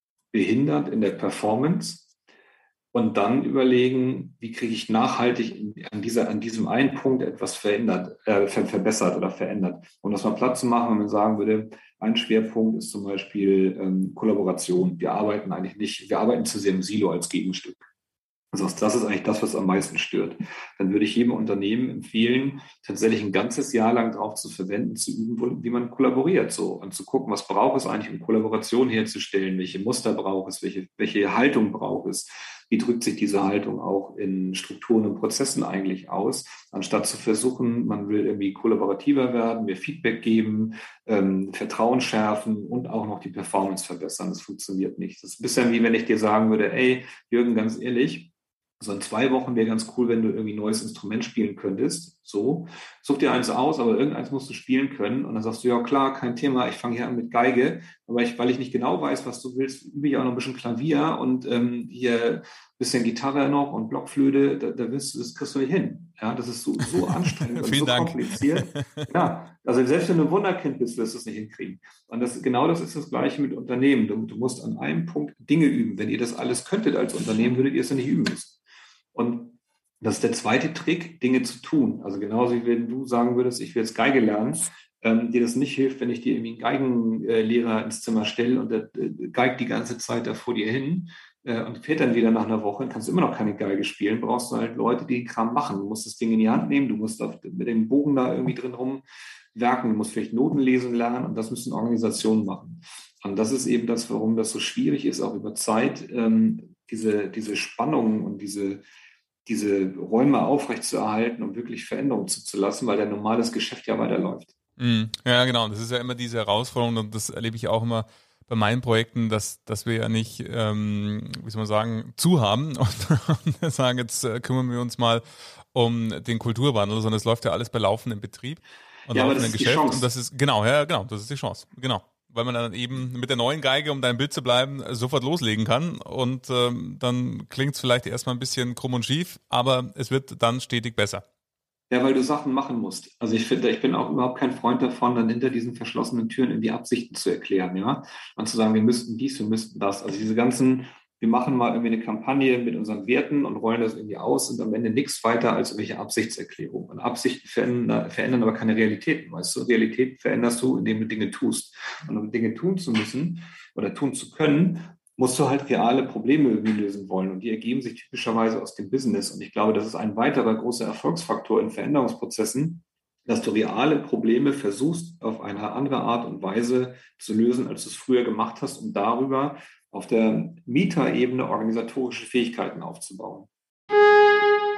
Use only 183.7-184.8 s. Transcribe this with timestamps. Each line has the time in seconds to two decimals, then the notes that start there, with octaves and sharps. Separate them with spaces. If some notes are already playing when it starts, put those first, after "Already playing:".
183.92 G#4